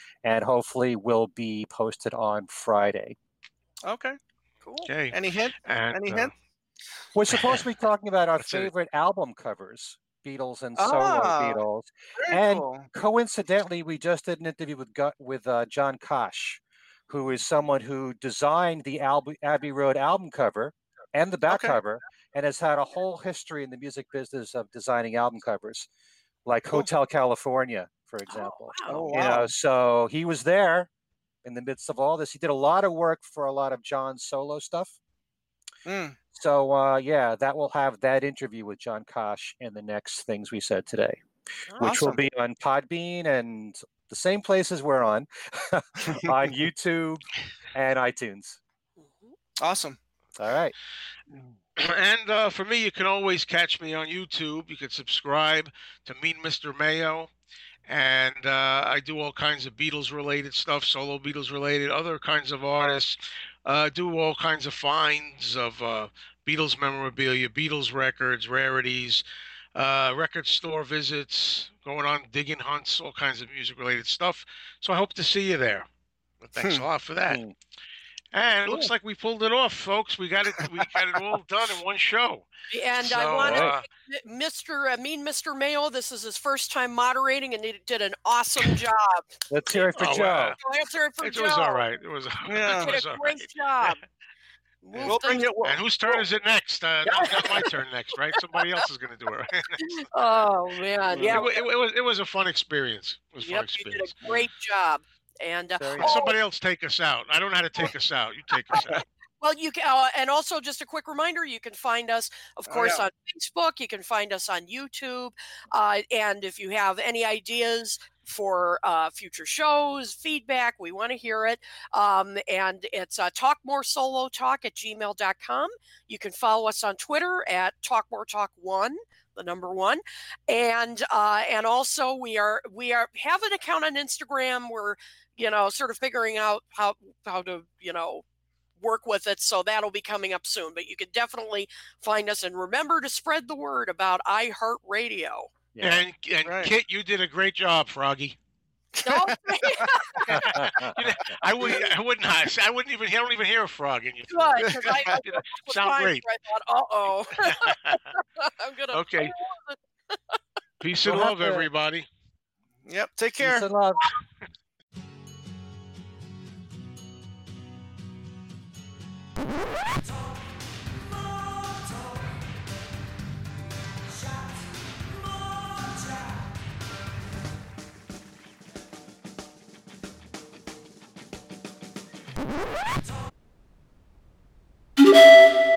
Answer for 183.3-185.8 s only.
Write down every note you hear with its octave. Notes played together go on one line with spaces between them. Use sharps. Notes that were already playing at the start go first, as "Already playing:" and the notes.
C#4
G4
E5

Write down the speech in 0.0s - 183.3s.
and hopefully will be posted on Friday. Okay. Cool. Okay. Any hint? And, Any uh, hint? We're supposed to be talking about our That's it. favorite album covers, Beatles and solo Ah, Beatles. And- cool. Coincidentally, we just did an interview with with uh, John Kosh, who is someone who designed the Al- Abbey Road album cover and the back Okay. cover, and has had a whole history in the music business of designing album covers, like Cool. Hotel California, for example. Oh, You wow. know, so he was there in the midst of all this. He did a lot of work for a lot of John's solo stuff. Mm. So uh, yeah, that will have that interview with John Kosh in the next things we said today, which will be on Podbean and the same places we're on, on YouTube and iTunes. Awesome. All right. And uh, for me, you can always catch me on YouTube. You can subscribe to Mean Mr. Mayo. And uh, I do all kinds of Beatles related stuff, solo Beatles related, other kinds of artists. Uh, do all kinds of finds of uh, Beatles memorabilia, Beatles records, rarities, uh, record store visits, going on digging hunts, all kinds of music related stuff. So I hope to see you there. But thanks a lot for that. Hmm. And it looks like we pulled it off, folks. We got it. We got it all done in one show. And I want to, uh, Mr. I Mean Mr. Mayo. This is his first time moderating, and he did an awesome job. Let's hear it for Oh, Joe. wow. So answer it for it Joe. was all right. It was. Yeah. It was a great right. job. Move We'll bring things- it. And whose turn is it next? Uh, no, it's not my turn next, right? Somebody else is going to do it. Right? Oh man, yeah. it, it, it was. It was a fun experience. It was a fun Yep, you did experience. a great job. And uh, oh, somebody else take us out. I don't know how to take us out. You take us out. Well, you can, uh, and also just a quick reminder: you can find us, of Oh, course, yeah. on Facebook. You can find us on YouTube, uh, and if you have any ideas for uh, future shows, feedback, we want to hear it. Um, and it's uh, Talk More Solo Talk at gmail.com. You can follow us on Twitter at Talk More Talk One, the number one, and uh, and also we are we are have an account on Instagram. We're you know sort of figuring out how how to you know work with it. So that'll be coming up soon. But you can definitely find us and remember to spread the word about iHeartRadio. Yeah. And and Right. Kit, you did a great job, Froggy. No, I would. I wouldn't. I wouldn't even. I don't even hear a frog in your good. 'cause I, I You was sound fine, great. I thought, uh oh, I'm gonna. Okay. Peace and We'll have love, to- everybody. Yep. Take care. Peace and love. Talk Talk.